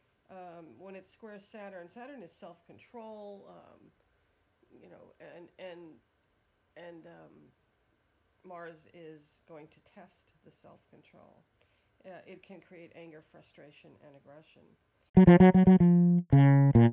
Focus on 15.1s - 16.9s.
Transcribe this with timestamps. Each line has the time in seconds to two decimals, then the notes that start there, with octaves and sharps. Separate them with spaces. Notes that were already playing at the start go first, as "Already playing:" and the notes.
15.17 F#3
15.27 F3
15.40 F#3
15.54 F#3
15.67 F#3
15.80 F3
16.32 C#3
16.75 A#2